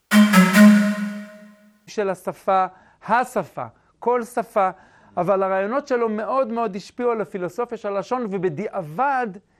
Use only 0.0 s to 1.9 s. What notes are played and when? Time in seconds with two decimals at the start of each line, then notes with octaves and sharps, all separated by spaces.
0.12 G#3
0.33 F#3
0.54 G#3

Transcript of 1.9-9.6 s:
של השפה, השפה, כל שפה, אבל הרעיונות שלו מאוד מאוד השפיעו על הפילוסופיה של הלשון, ובדיעבד